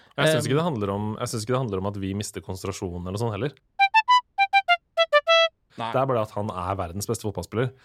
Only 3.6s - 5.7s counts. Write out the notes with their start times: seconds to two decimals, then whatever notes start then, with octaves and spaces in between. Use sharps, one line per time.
3.79 G5
3.94 A5
4.08 B5
4.38 G5
4.53 G5
4.68 F5
4.97 E5
5.12 D5
5.27 E5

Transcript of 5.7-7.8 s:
Nei. Det er bare at han er verdens beste fotballspiller.